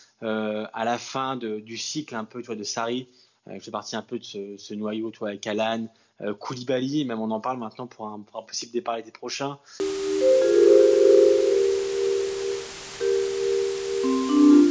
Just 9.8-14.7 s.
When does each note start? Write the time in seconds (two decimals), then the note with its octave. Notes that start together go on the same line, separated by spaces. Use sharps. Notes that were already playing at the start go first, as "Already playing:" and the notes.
Already playing: D#4 G4
10.21 C5
10.31 A#4
10.41 F4 G#4
10.55 G4 A#4
10.67 G#4 C5
10.80 G4 A#4
10.93 G4 A#4
13.00 G4 A#4
14.04 C4
14.29 D4
14.50 F4